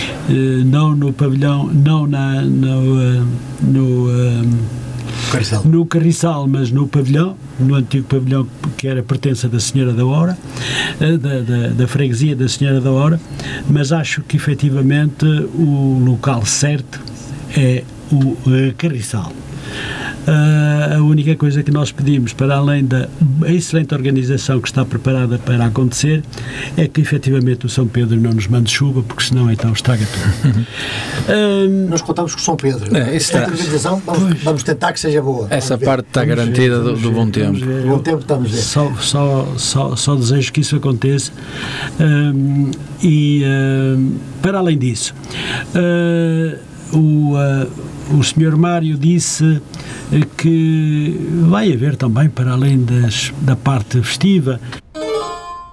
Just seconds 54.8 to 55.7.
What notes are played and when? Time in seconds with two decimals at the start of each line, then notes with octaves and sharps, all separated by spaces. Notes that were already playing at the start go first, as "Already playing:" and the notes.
54.95 D#4
55.01 A4
55.08 D5
55.14 G#4
55.21 F4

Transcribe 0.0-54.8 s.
eh, não no pavilhão, não na, no, eh, no, eh, Carriçal. no Carriçal, mas no pavilhão, no antigo pavilhão que era pertença da Senhora da Hora, da, da, da, freguesia da Senhora da Hora, mas acho que efetivamente o local certo é o Carriçal. Uh, a única coisa que nós pedimos, para além da excelente organização que está preparada para acontecer, é que efetivamente o São Pedro não nos mande chuva, porque senão então estraga tudo. uh, nós contamos com o São Pedro. É, Esta organização, vamos, vamos, tentar que seja boa. Essa parte está vamos garantida ver, do, do, bom tempo. Ver, bom tempo estamos ver. Só, só, só, só desejo que isso aconteça. Um, e para além disso, uh, o o Sr. Mário disse eh, que vai haver também, para além das, da parte festiva,